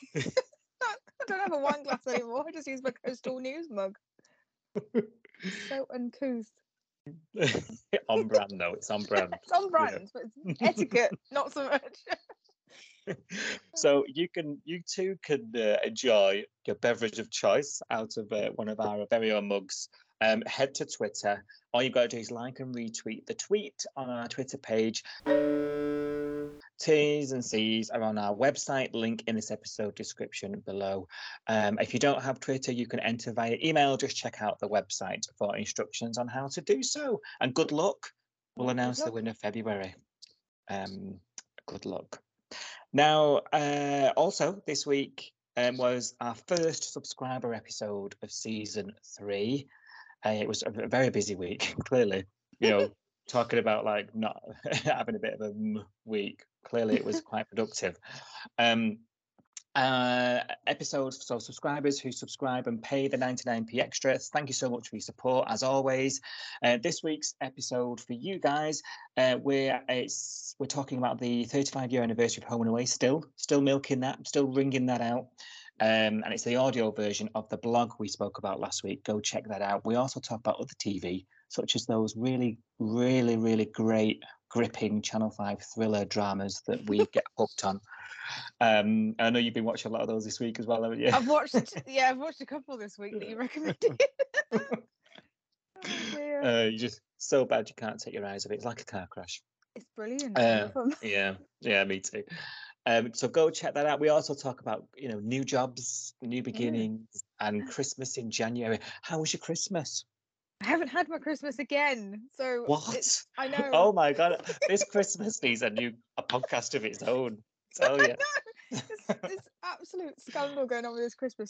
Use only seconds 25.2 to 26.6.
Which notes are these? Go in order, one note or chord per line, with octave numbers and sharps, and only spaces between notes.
D3 D4 C#5 D5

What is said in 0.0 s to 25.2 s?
I don't have a wine glass anymore. I just use my coastal news mug. so uncouth. on brand though, it's on brand. It's on brand, but it's etiquette, not so much. so you can, you too can uh, enjoy your beverage of choice out of uh, one of our very own mugs. Um, head to Twitter. All you've got to do is like and retweet the tweet on our Twitter page.